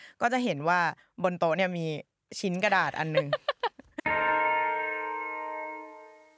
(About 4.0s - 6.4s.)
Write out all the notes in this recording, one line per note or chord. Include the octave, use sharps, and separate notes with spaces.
D#4 A4 A#4 C5